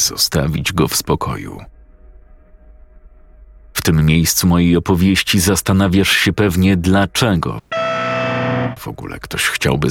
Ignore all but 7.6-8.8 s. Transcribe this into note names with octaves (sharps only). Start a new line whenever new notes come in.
B1 E5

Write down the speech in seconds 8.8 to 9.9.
w ogóle ktoś chciałby